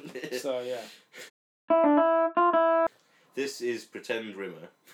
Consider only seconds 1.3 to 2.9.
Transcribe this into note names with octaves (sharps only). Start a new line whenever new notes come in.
E4
D4
E4
F4
E4